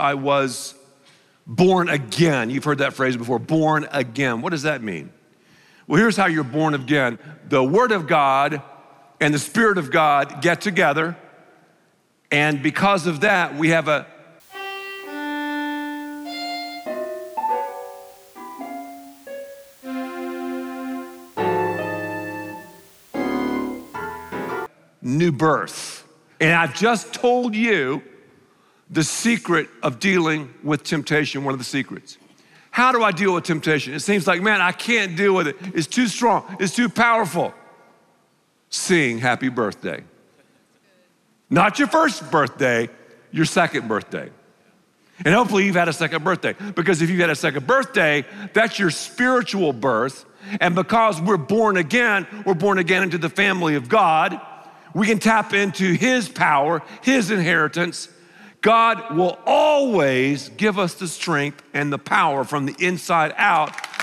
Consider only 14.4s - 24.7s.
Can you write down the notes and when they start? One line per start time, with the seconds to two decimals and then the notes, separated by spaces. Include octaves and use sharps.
14.51 G4
15.05 D4
16.25 F5
16.86 F4 F#4 D#5 E5
17.37 A5
17.49 G4 B4 C#5 F#5
18.35 E4 G4
18.58 C#4 F5
19.27 C#5
19.82 C4 F4
21.37 G#2 E3 F3 G3 F#4 A4 A5
21.79 D#5
23.14 D1 B3 C#4 C6
23.94 E2 A5 B5 F6
24.32 E3 F3 G3 G#3 B3 C4
24.49 F#4 A#4 A5 B5 D6 F6